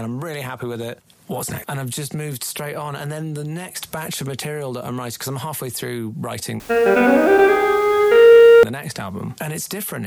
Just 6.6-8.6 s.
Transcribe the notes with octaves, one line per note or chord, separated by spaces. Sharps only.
A#3
G3
B3
C#4
D#4
G4
G4
G#4
A#4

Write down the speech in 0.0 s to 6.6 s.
and I'm really happy with it. What's next? And I've just moved straight on. And then the next batch of material that I'm writing, because I'm halfway through writing